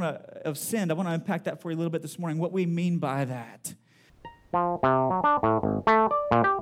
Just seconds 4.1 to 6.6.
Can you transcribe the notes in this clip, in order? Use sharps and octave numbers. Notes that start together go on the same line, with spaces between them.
A#5
F3
C3
F#3
D4
A2
G#1
A3
D5
A#2
G4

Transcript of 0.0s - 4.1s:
to, of sin, I want to unpack that for you a little bit this morning, what we mean by that